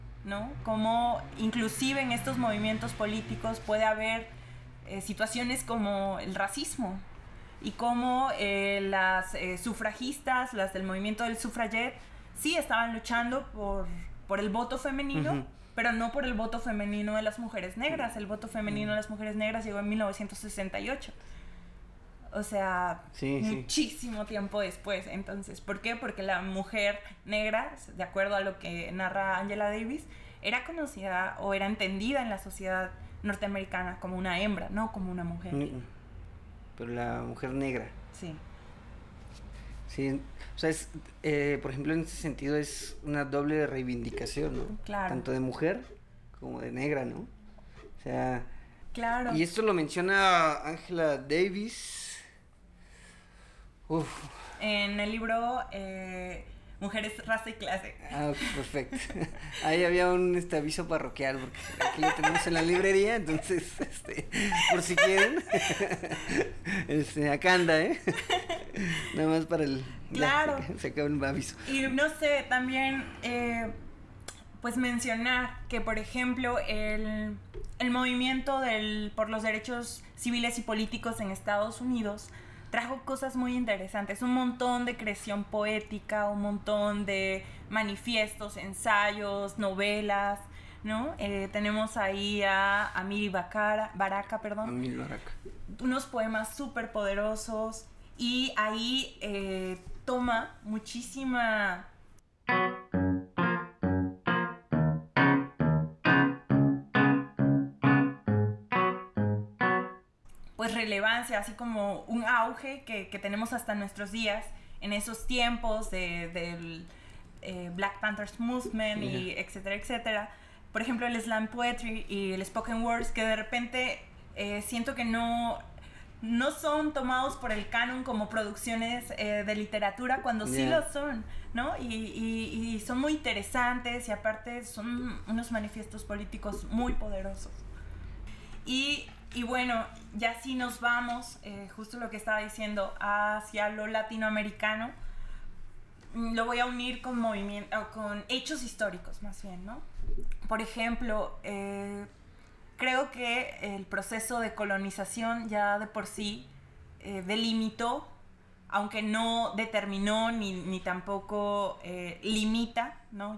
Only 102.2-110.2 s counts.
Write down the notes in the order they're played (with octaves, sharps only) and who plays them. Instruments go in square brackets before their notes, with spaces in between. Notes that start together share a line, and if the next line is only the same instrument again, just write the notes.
[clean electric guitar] F#3 B3
F#2
F3 A#3
F#2
F3 A#3
D#2
C#3 F3 B3 D#4
D#2
C#3 F3 B3 D#4
C#2
C#3 G#3 B3
C#2
C#3 G#3 B3
G#2
F#3 B3
G#2
F#3 B3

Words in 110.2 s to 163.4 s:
pues relevancia, así como un auge que, tenemos hasta nuestros días en esos tiempos de, del eh, Black Panthers Movement y etcétera, etcétera por ejemplo, el slam poetry y el spoken words, que de repente eh, siento que no, no son tomados por el canon como producciones eh, de literatura, cuando sí lo son, ¿no? Y, y, son muy interesantes y aparte son unos manifiestos políticos muy poderosos. Y, y bueno, ya sí nos vamos, eh, justo lo que estaba diciendo, hacia lo latinoamericano lo voy a unir con movimiento, con hechos históricos más bien, ¿no? por ejemplo, eh, creo que el proceso de colonización ya de por sí eh, delimitó, aunque no determinó ni, tampoco eh, limita, ¿no?